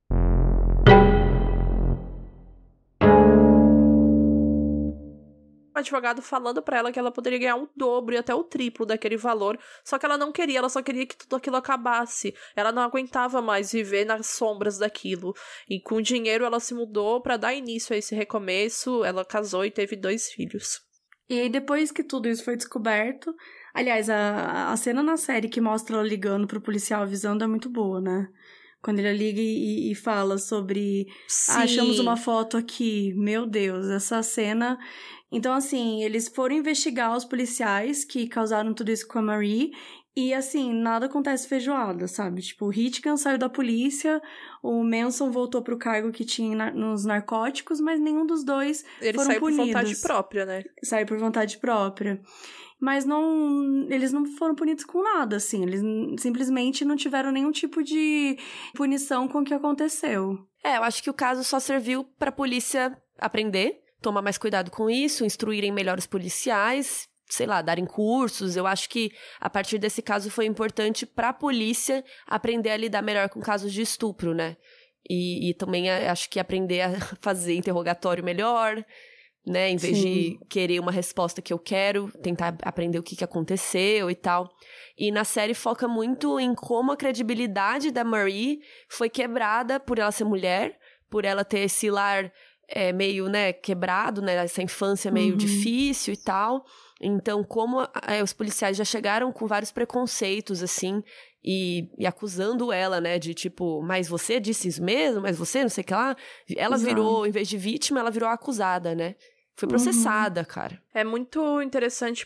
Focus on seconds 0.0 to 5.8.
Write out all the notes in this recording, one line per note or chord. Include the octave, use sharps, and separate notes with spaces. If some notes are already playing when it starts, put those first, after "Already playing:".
F1
B2 G3 G#4 G5 B5
D2 G#3